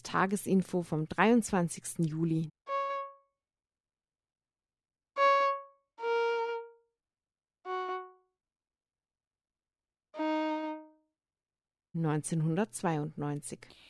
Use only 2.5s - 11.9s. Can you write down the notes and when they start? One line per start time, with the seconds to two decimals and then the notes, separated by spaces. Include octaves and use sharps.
2.68 C#5
5.18 C#5
6.01 A#4
7.66 F#4
10.16 D#4